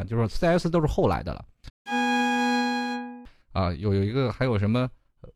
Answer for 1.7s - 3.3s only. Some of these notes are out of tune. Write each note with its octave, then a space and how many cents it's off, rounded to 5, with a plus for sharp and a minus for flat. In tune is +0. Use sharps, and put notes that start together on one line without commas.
B3 -15 G#5 -15